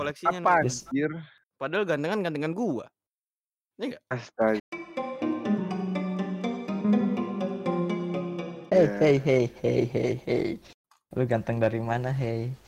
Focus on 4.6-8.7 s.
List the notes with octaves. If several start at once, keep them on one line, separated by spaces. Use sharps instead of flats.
E4
C4
A#2 D#4
G3 G#3
F#3
F#4
D4
G3
A#3
G3 D#4
G#3
B3
G3
A#2
F#3
F3 C4
G#3
C#3
E3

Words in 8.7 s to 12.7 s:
Hey hey hey hey hey hey. Lu ganteng dari mana hey?